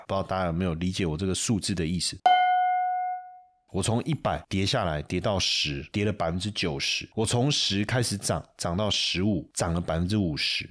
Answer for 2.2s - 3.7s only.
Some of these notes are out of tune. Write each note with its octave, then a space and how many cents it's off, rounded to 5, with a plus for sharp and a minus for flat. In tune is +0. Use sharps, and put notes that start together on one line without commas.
F#5 -20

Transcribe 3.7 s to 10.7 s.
我从一百跌下来，跌到十，跌了百分之九十。我从十开始涨，涨到十五，涨了百分之五十。